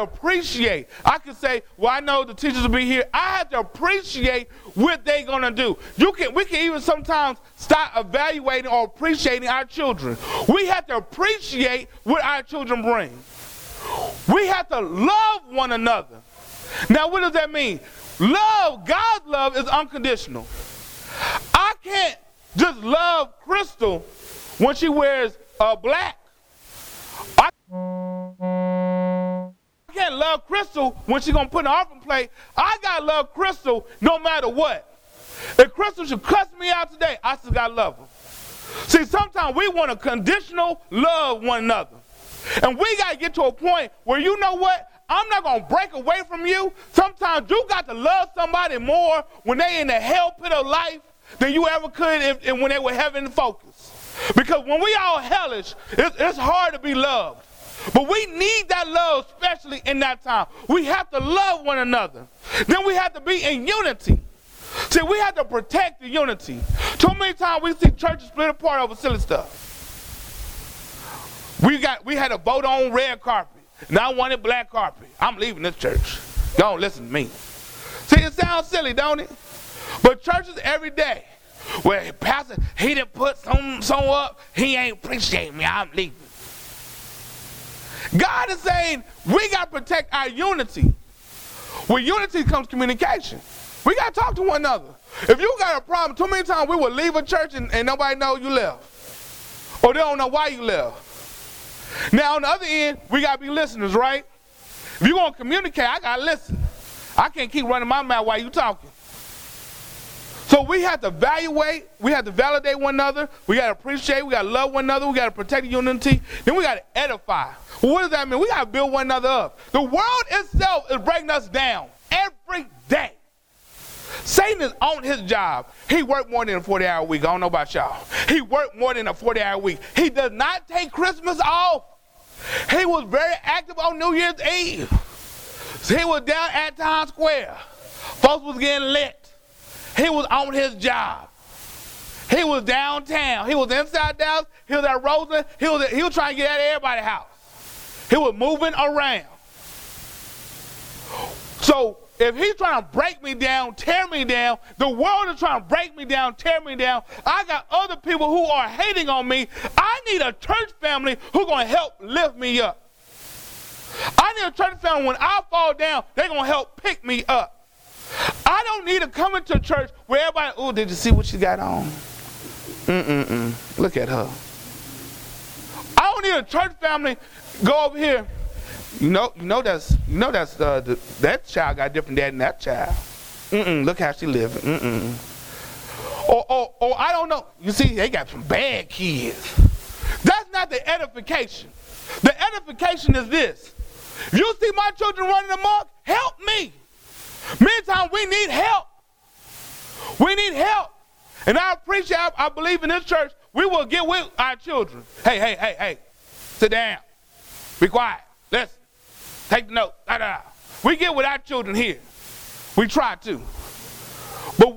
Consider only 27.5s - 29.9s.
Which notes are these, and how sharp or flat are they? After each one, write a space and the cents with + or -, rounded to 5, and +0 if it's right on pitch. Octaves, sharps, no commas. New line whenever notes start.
F#3 -20
F#3 -20